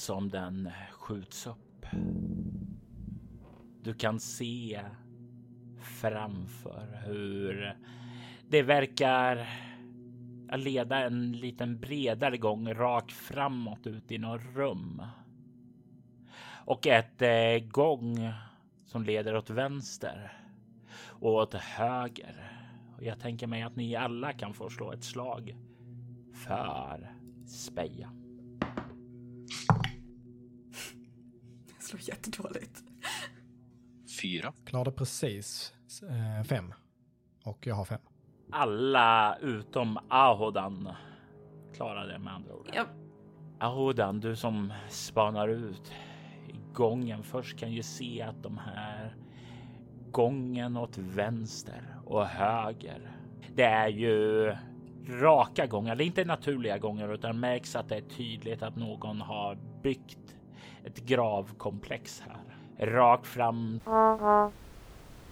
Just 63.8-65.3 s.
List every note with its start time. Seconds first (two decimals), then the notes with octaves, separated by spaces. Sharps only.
63.89 A3
64.21 G#3